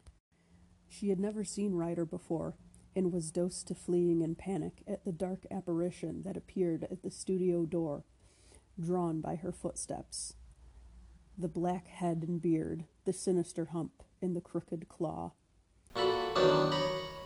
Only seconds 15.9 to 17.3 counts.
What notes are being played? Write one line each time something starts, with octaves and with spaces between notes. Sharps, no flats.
A#2 F#4 A4 B5
D#3 E3 F#3 B3 D4 D#4
C#5 A#5 B5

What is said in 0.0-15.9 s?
She had never seen Rhayader before, and was dosed to fleeing in panic at the dark apparition that appeared at the studio door, drawn by her footsteps the black head and beard, the sinister hump, and the crooked claw.